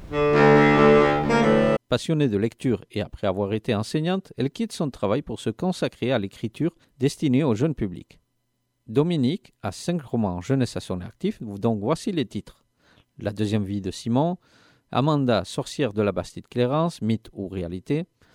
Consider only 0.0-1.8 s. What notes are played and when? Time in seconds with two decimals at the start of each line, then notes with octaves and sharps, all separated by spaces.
0.11 D3
0.33 D2
0.54 D3
0.76 D2
0.98 D2
1.20 D2
1.30 A#3
1.41 A2 E3 A3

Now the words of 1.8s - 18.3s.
Passionnée de lecture et après avoir été enseignante, elle quitte son travail pour se consacrer à l'écriture destinée au jeune public. Dominique a cinq romans jeunesse à son actif, donc voici les titres. La deuxième vie de Simon, Amanda, sorcière de la Bastide-Clérance, mythe ou réalité,